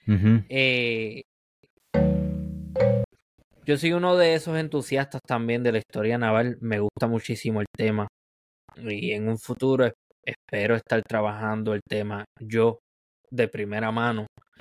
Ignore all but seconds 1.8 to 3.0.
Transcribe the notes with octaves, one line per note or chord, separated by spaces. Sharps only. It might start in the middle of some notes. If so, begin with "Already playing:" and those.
D#2 D#3 F#3 A3 B4 C#5
C5
A#2 G3 B4 C#5